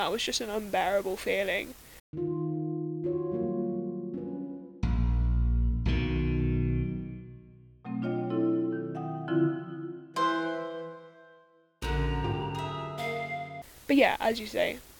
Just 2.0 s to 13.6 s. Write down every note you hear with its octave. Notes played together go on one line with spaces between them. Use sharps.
D#3 F4
F4 F#4 C#5
F#3 G3 A#3 F4
C#4 D4 B4
A#1
B1 B2 D#3
B2 F#3 A3 C4
D4 F4 C#5 D#5 G5
C4 E4 A4
D#3
E5 F#5 G5 D#6
D3 F3 C4 E4 F4
E3 C5
A#1 F#2 D3 A#5
G#2 F4 G4
G#4 E5
A#3 F5